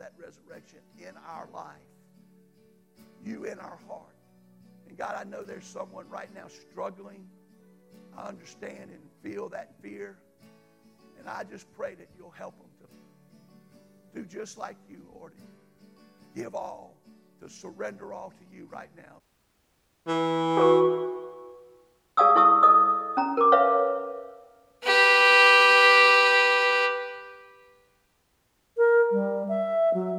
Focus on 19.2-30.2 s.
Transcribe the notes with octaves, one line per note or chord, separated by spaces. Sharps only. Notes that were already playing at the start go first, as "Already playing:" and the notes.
E3
F#4 B4 C#6
G#4 D5 F5 A5 D#6 E6
E4 A4 A5 C#6 D#6 E6
A4 D#5 D#6
C#4 A#5
A#4 D6
B4 C#5 E5 F5
G4 B4
A#4
G3
E5
F#3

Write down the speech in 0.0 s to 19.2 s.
that resurrection in our life, you in our heart. And God, I know there's someone right now struggling. I understand and feel that fear. And I just pray that you'll help them to do just like you, Lord. Give all, to surrender all to you right now.